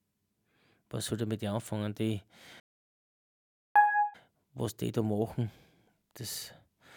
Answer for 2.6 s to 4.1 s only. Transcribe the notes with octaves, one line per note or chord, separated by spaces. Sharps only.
G#5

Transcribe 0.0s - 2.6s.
Was soll damit anfangen? Die,